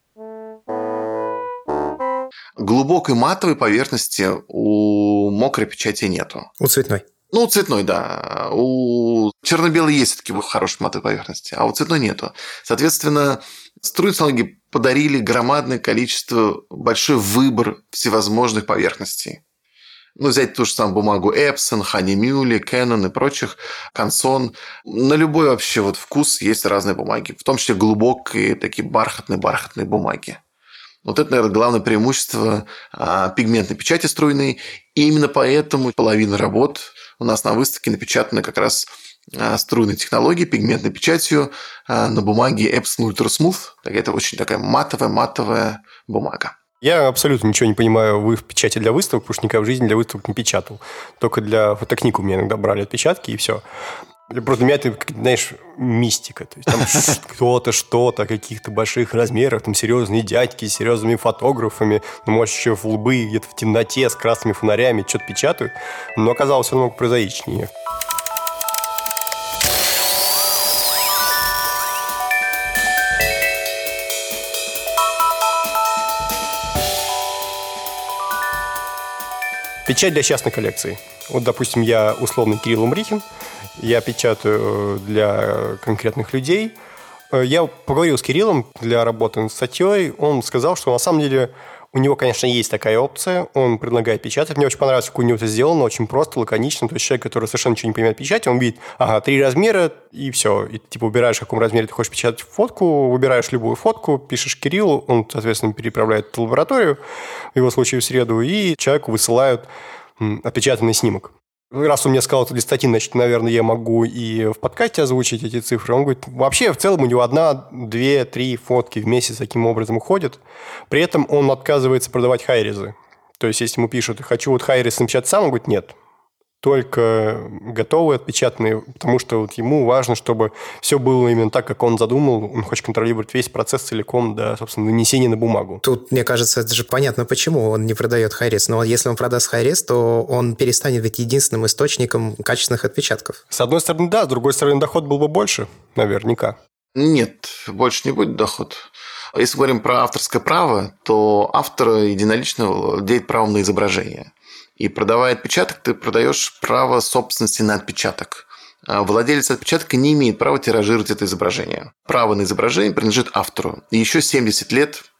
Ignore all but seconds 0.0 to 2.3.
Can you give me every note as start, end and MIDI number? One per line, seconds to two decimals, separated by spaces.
0.18 0.54 57
0.69 1.41 45
0.69 1.05 59
1.12 1.61 71
1.68 1.91 38
1.68 1.94 63
1.99 2.24 60
1.99 2.19 83